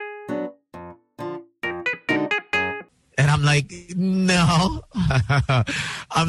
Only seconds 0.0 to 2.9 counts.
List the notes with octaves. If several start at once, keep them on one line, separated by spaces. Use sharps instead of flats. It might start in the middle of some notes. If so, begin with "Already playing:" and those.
Already playing: G#4
F#3 B3 D4
F2
D3 F3
F2 A#4
B4
D3 G#3 D#4 F#4 A#4
G#4
F#2 G#4